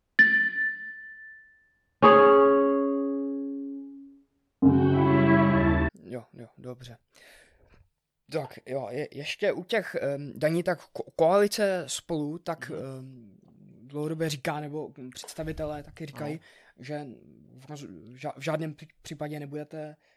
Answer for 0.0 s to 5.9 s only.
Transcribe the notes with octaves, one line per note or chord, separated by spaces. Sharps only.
A6
C#4 G#4 C#5
F#2 C#3 F#4 G5
G3 E4 C#5 C#6
D#2 A5 A6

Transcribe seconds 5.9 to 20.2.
Jo, jo, dobře. Tak jo, je, ještě u těch um, daní, tak ko- koalice spolu, tak um, dlouhodobě říká, nebo představitelé taky říkají, no. že v, roz, v žádném případě nebudete